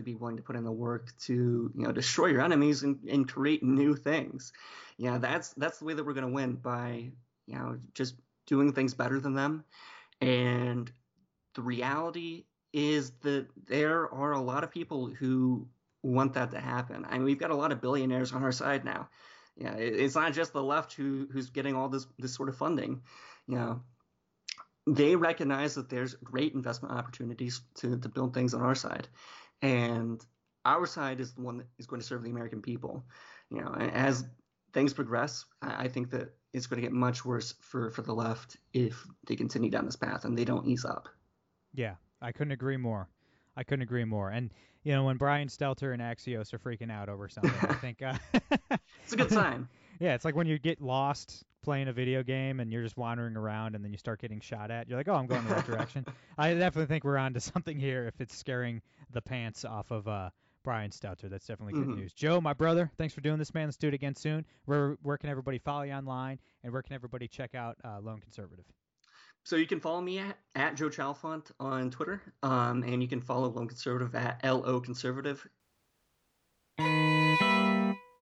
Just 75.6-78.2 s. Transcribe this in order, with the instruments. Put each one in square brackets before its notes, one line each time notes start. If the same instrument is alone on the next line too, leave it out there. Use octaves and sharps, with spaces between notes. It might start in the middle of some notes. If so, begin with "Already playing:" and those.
[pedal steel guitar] D#3 [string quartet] B4
[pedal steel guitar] G3 A#3 E5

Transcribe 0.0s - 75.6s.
be willing to put in the work to you know destroy your enemies and, and create new things. Yeah, that's that's the way that we're going to win by you know just doing things better than them. And the reality is that there are a lot of people who want that to happen. I mean, we've got a lot of billionaires on our side now yeah, it's not just the left who who's getting all this this sort of funding. You know, they recognize that there's great investment opportunities to to build things on our side, and our side is the one that is going to serve the American people. You know, as things progress, I think that it's going to get much worse for for the left if they continue down this path and they don't ease up. Yeah, I couldn't agree more. I couldn't agree more. And you know, when Brian Stelter and Axios are freaking out over something, I think uh, it's a good sign. yeah, it's like when you get lost playing a video game and you're just wandering around and then you start getting shot at. You're like, oh, I'm going the right direction. I definitely think we're on to something here if it's scaring the pants off of uh, Brian Stelter. That's definitely good mm-hmm. news. Joe, my brother, thanks for doing this, man. Let's do it again soon. Where where can everybody follow you online and where can everybody check out uh, Lone Conservative? so you can follow me at, at Joe Chalfant on Twitter, um, and you can follow Lone Conservative at LO Conservative